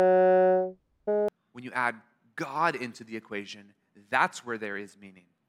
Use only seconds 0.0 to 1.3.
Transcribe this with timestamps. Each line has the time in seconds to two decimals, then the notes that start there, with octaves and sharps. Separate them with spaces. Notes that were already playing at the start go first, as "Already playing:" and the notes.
Already playing: F#3
1.08 G#3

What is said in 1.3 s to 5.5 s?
when you add God into the equation, that's where there is meaning.